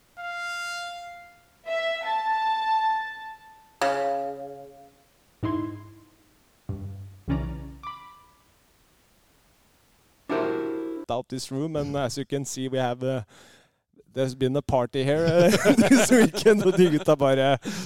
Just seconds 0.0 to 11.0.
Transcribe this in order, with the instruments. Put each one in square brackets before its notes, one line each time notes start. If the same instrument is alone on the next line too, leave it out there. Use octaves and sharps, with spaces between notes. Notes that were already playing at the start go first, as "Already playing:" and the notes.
[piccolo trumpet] F5
[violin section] E5
A5
[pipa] C#3
[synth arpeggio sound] G#2 D#4 E4 C6 G#6
G2
B1 C#3 E3 C#4 D5 A#5
B5 D6
[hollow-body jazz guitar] D4 E4 F#4 G4 A#4 C5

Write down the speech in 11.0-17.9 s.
out this room, and as you can see, we have uh, there's been a party here uh, this weekend. Og de gutta bare